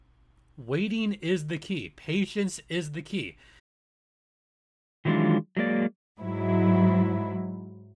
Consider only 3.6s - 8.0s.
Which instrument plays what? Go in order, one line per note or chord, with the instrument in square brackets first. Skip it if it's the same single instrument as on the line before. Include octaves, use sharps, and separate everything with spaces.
[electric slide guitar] D#3 E3 F#3 G#3 D4 F4
F#3 G#3 A#3 D5
[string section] G#2 F#3 E4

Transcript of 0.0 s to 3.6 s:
waiting is the key. Patience is the key.